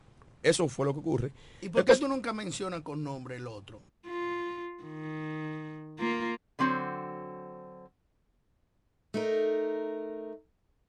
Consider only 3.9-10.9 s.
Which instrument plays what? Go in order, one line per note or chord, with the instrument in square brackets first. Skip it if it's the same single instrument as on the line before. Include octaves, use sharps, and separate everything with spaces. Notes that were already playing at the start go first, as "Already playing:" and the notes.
[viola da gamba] F4
D#3
A#3 F4 A#4
[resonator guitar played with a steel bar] D3 F#3 C4 F#4 C5
[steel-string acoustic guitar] A3 D#4 A#4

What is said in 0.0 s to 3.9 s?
Eso fue lo que ocurre. ¿Y por qué tú nunca mencionas con nombre el otro?